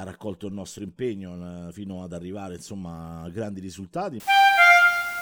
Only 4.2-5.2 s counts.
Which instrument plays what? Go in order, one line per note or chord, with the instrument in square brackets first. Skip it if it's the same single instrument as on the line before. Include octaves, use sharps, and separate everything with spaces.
[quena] G5
F5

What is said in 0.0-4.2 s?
raccolto il nostro impegno eh, fino ad arrivare insomma, a grandi risultati,